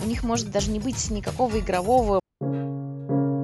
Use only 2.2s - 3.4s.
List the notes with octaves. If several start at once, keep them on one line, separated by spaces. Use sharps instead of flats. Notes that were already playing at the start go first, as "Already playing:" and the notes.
C#3 A#3 C#4
C#3 A#3 C#4